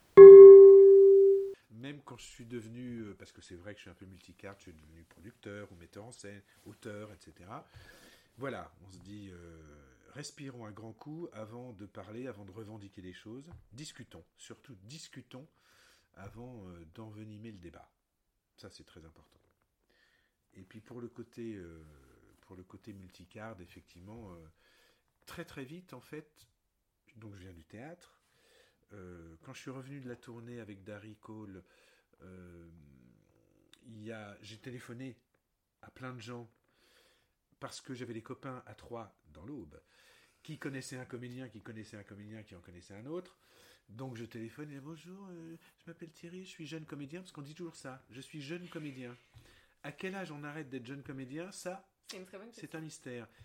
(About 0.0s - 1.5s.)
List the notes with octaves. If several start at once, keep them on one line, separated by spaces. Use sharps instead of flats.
G4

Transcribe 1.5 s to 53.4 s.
même quand je suis devenu, euh, parce que c'est vrai que je suis un peu multicarte, je suis devenu producteur ou metteur en scène, auteur, etc. Voilà, on se dit, euh, respirons un grand coup avant de parler, avant de revendiquer les choses. Discutons, surtout discutons avant euh, d'envenimer le débat. Ça, c'est très important. Et puis pour le côté, pour le côté multicard, effectivement, très très vite, en fait, donc je viens du théâtre. Euh, quand je suis revenu de la tournée avec Darry Cole, euh, j'ai téléphoné à plein de gens parce que j'avais des copains à trois dans l'aube qui connaissaient un comédien, qui connaissaient un comédien, qui en connaissaient un autre. Donc je téléphone et bonjour, euh, je m'appelle Thierry, je suis jeune comédien, parce qu'on dit toujours ça, je suis jeune comédien. À quel âge on arrête d'être jeune comédien? Ça, c'est un mystère.